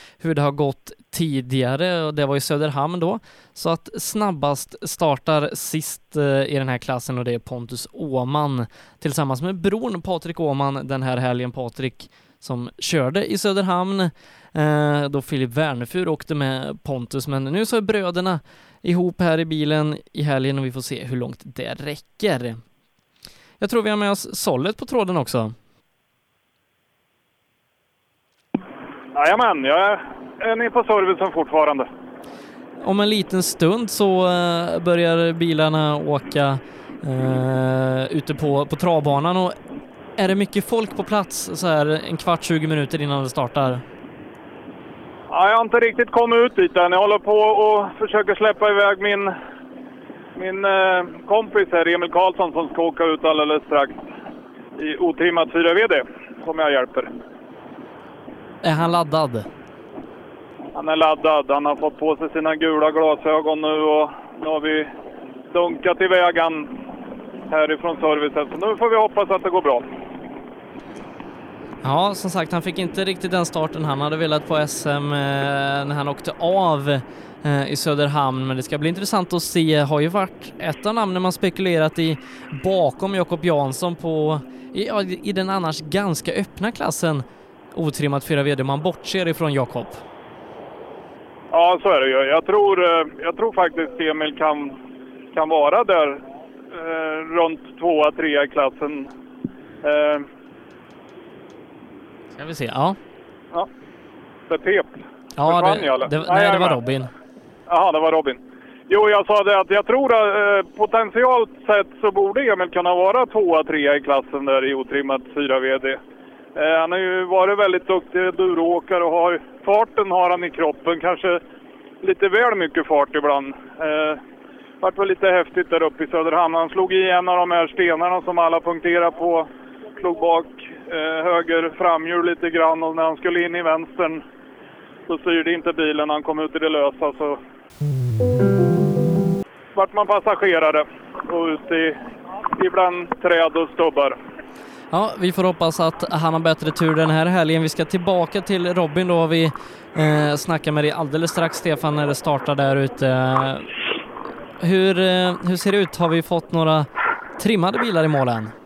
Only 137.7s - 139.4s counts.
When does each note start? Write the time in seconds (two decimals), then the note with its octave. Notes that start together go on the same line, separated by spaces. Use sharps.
137.81 D3
137.91 C3
138.01 B2
138.10 A2
138.20 G2 B3
138.33 C3
138.39 B2 G3
138.58 C3 F4
138.70 E3
138.77 D3 G3
138.96 D3 B3
139.06 E3
139.15 G3
139.24 E3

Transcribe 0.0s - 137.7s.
hur det har gått tidigare och det var i Söderhamn då. Så att snabbast startar sist eh, i den här klassen och det är Pontus Åman tillsammans med bron Patrik Åman den här helgen. Patrik som körde i Söderhamn eh, då Filip Wernefur åkte med Pontus men nu så är bröderna ihop här i bilen i helgen och vi får se hur långt det räcker. Jag tror vi har med oss Sollet på tråden också. Jajamän, jag är nere på servicen fortfarande. Om en liten stund så eh, börjar bilarna åka eh, ute på, på travbanan och är det mycket folk på plats så här en kvart, 20 minuter innan det startar? Ja, jag har inte riktigt kommit ut dit än. Jag håller på och försöker släppa iväg min, min eh, kompis här, Emil Karlsson, som ska åka ut alldeles strax i otrimmat 4VD, som jag hjälper. Är han laddad? Han är laddad. Han har fått på sig sina gula glasögon nu och nu har vi dunkat iväg han härifrån servicen. Så nu får vi hoppas att det går bra. Ja, som sagt, han fick inte riktigt den starten han hade velat på SM eh, när han åkte av eh, i Söderhamn, men det ska bli intressant att se. Har ju varit ett av namnen man spekulerat i bakom Jakob Jansson på i, i den annars ganska öppna klassen otrimmat 4 VD. Man bortser ifrån Jakob. Ja, så är det ju. Jag tror, eh, jag tror faktiskt Emil kan, kan vara där eh, runt tvåa, trea i klassen. Eh, Ska vi se, ja. ja. Det pep. Ja, Försvann det, jag, eller? det, Nej, nej, det var. Robin. Jaha, det var Robin. Jo, jag sa det att jag tror att eh, potentiellt sett så borde Emil kunna vara tvåa, trea i klassen där i otrimmat 4 VD. Eh, han har ju varit väldigt duktig duråkare och har, farten har han i kroppen. Kanske lite väl mycket fart ibland. Eh, vart väl lite häftigt där uppe i Söderhamn. Han slog i en av de här stenarna som alla punkterar på. Slog bak eh, höger framhjul lite grann och när han skulle in i vänstern så styrde inte bilen han kom ut i det lösa. Så